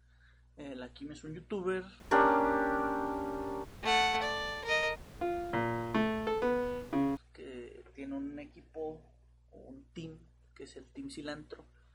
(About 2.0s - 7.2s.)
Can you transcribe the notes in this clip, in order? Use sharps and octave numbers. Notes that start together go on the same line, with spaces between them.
A#3 C#4 D4 G4
A3 F#5
D5
A#4 D#5
F4
A#2
A3
A4
B3
C#3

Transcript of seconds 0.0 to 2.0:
Eh, la Kim es un youtuber